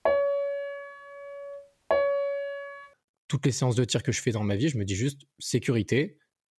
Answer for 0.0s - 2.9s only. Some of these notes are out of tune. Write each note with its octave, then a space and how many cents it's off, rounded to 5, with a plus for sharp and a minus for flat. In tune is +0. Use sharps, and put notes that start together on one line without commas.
C#5 +30
C#5 +25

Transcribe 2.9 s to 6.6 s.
toutes les séances de tir que je fais dans ma vie, je me dis juste sécurité.